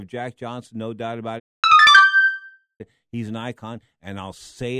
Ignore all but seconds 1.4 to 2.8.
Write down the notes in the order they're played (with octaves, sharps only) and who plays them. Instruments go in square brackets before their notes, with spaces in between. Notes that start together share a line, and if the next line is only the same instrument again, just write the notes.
[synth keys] E6
D#6
A6
D6
G6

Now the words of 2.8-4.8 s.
it. He's an icon, and I'll say